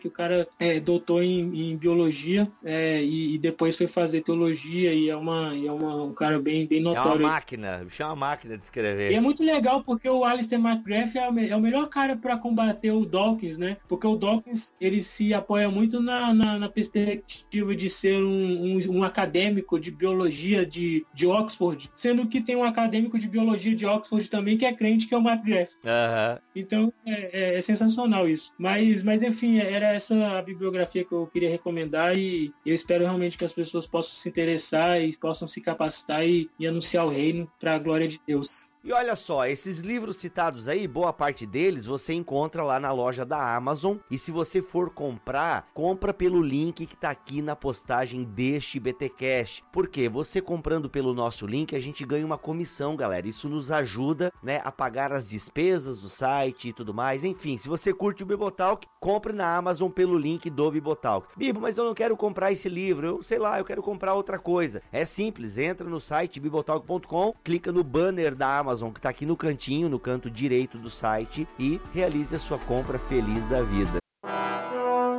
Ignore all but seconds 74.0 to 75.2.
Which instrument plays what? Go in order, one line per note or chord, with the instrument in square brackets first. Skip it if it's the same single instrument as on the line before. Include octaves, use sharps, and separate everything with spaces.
[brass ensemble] B2 D#3 E3 G3 E4
B3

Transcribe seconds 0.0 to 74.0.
Que o cara é doutor em, em biologia é, e, e, depois foi fazer teologia e é, uma, e é uma, um cara bem, bem notório. É uma máquina, chama uma máquina de escrever. E é muito legal porque o Alistair McGrath é o, é o melhor cara para combater o Dawkins, né? Porque o Dawkins, ele se apoia muito na, na, na perspectiva de ser um, um, um, acadêmico de biologia de, de Oxford, sendo que tem um acadêmico de biologia de Oxford também que é crente, que é o McGrath. Uhum. Então é, é, é, sensacional isso. Mas, mas enfim, era essa a bibliografia que eu queria recomendar e eu espero realmente que as pessoas possam se interessar e possam se capacitar e, e anunciar o reino para a glória de Deus. E olha só, esses livros citados aí, boa parte deles você encontra lá na loja da Amazon. E se você for comprar, compra pelo link que tá aqui na postagem deste BTcast. Porque você comprando pelo nosso link, a gente ganha uma comissão, galera. Isso nos ajuda, né, a pagar as despesas do site e tudo mais. Enfim, se você curte o Bibotalk, compre na Amazon pelo link do Bibotalk. Bibo, mas eu não quero comprar esse livro, eu sei lá, eu quero comprar outra coisa. É simples, entra no site bibotalk.com, clica no banner da Amazon Amazon que está aqui no cantinho, no canto direito do site e realize a sua compra feliz da vida.